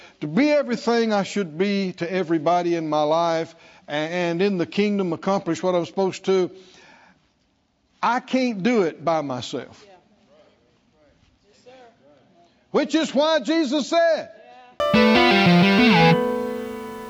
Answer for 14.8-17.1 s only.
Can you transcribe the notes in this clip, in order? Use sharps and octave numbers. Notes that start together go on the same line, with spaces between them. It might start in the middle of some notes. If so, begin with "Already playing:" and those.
Already playing: D5 E5
A3 B4
B3 F4
G3
F3
G3
A3 B3
E3 B3